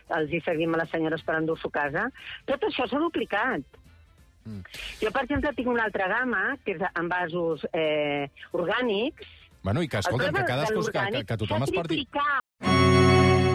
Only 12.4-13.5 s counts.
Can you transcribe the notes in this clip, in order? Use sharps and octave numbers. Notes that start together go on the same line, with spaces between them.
F#2 C3 F#3 F#4 C#6